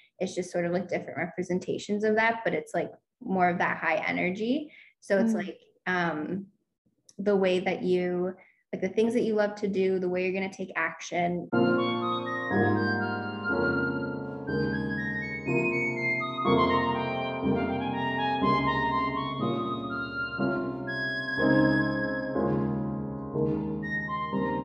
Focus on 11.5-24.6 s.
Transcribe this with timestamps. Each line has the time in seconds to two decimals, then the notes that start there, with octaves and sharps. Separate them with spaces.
11.52 A#2 F3 C4 F4 F6
11.77 C#6
12.01 D#6
12.26 A#6
12.51 G#2 G3 A#3 F4 G#6
12.75 G6
13.00 F6
13.49 F2 C#3 F3 A#3 C#4
14.47 D#2 C#3 G#3 G6
14.72 G#6
14.97 A#6
15.21 C#7
15.46 C3 F3 A#3 F4 D#7
15.71 C#7
15.96 C7
16.20 D#6
16.44 F2 C3 G3 A#3 F4 C#6
16.57 C6
16.69 A#5
16.81 A#5
16.94 G5
17.42 F2 C3 G3 A#3 G5
17.55 F5
17.68 G5
17.79 G#5
17.92 A#5
18.17 G#5
18.41 C#2 C3 G3 A#3 C6
18.66 A#5
18.91 C6
19.15 C#6
19.39 A#2 G3 C#4 F4 D#6
19.64 D#6
19.89 F6
20.38 C3 G3 C#4 F4
20.87 G#6
21.37 C#2 C#3 G#3 C4 D#4
22.35 D#2 C#3 G#3 C#4 F4
23.33 D#2 D#3 G#3 D#4
23.83 A#6
24.08 C6
24.32 D#2 C#3 G3 C4 A#5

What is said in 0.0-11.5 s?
It's just sort of like different representations of that, but it's like more of that high energy. So it's mm. like um the way that you like the things that you love to do, the way you're going to take action